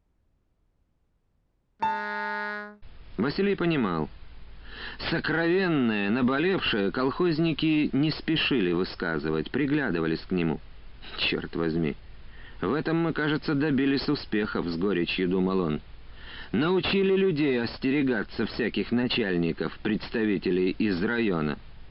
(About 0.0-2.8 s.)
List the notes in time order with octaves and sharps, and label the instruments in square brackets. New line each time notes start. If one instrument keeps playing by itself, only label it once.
[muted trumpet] G#3 [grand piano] A5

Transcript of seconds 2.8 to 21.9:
Василий понимал. Сокровенное, наболевшее колхозники не спешили высказывать, приглядывались к нему. Черт возьми, в этом мы, кажется, добились успехов, с горечью думал он. Научили людей остерегаться всяких начальников, представителей из района.